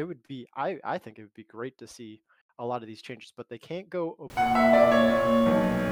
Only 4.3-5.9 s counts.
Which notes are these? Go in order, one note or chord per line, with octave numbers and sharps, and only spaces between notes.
A#2 F#5
E5
A#2 D5
C#5
A#2
B1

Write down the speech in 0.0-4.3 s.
would be i i think it would be great to see a lot of these changes but they can't go